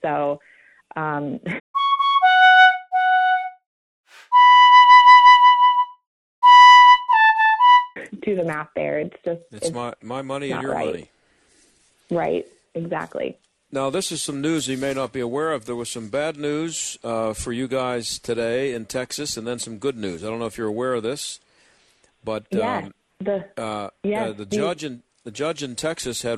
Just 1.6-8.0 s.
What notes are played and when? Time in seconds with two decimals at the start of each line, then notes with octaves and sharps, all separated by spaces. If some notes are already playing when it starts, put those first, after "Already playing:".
1.75 C#6
1.99 C#6
2.22 F#5
2.92 F#5
4.32 B5
6.43 B5
7.09 B5
7.13 A5
7.36 A5
7.59 B5